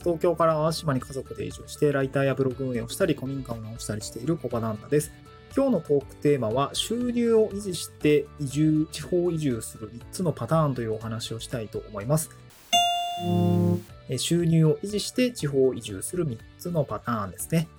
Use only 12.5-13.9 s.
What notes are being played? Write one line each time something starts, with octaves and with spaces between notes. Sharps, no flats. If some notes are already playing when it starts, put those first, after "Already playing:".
F5
G#2 F3